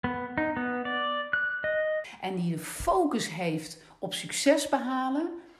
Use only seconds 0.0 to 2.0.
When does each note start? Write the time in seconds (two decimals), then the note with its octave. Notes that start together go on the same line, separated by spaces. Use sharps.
0.04 B3
0.38 D#4
0.57 B3
0.85 D5
1.33 F#6
1.64 D#5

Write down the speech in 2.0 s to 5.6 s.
en die de focus heeft op succes behalen,